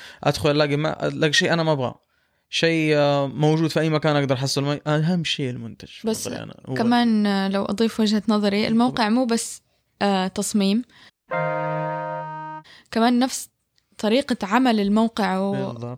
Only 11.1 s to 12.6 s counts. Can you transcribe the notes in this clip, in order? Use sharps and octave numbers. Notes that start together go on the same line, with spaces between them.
D#3 D#4 C5 D#5 F5